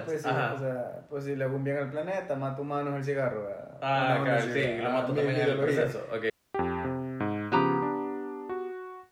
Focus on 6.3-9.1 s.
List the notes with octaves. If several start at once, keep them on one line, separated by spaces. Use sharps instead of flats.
F2 G4
C3
G#2
C#3 F3 B3 C#4 G4 A#5
D4
F#4